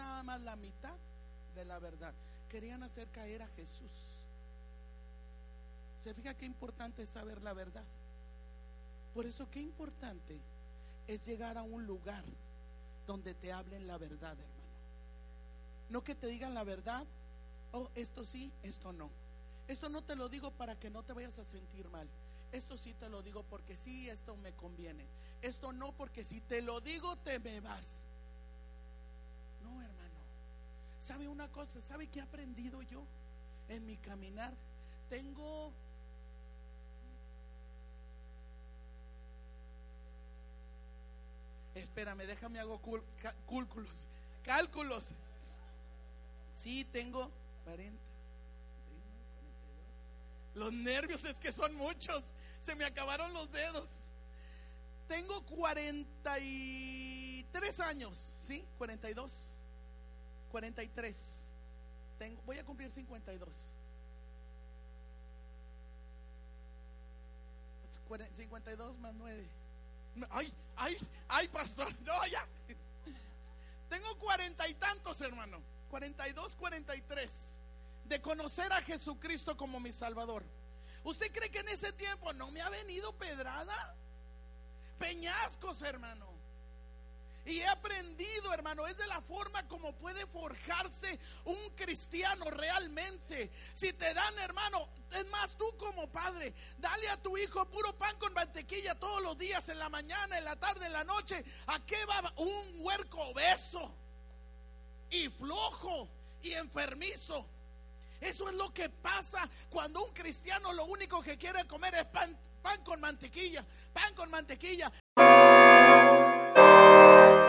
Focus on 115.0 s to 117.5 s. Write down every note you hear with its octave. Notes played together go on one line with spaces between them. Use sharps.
C3 B3 F4 C#5
D#2 G3 D#4 C5